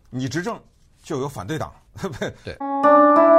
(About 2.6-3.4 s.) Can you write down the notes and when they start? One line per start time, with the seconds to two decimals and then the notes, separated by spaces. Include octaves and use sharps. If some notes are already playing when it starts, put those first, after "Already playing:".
Already playing: C#4
2.83 D4
3.16 E4